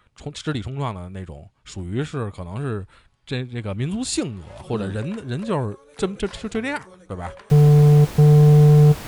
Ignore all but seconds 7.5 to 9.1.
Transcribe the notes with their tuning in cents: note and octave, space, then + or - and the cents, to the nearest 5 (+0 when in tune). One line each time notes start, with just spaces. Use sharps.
D3 +10
D3 +25